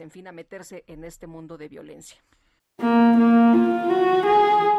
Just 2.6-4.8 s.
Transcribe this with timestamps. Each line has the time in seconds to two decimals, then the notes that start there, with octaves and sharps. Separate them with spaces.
2.81 A#3
3.17 A#3
3.53 F4
3.89 F#4
4.26 G#4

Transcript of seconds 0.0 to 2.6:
en fin, a meterse en este mundo de violencia.